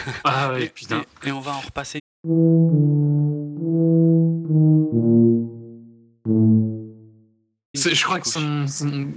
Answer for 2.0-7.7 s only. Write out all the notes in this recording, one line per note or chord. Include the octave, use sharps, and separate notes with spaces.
E3
D3
E3
D#3
A#2
A2